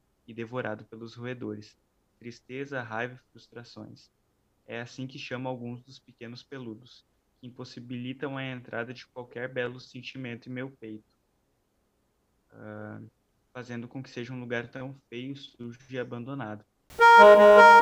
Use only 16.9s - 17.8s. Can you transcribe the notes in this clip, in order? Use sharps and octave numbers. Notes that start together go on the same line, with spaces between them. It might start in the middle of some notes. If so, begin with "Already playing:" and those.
A#4
G#3
G#3
A#4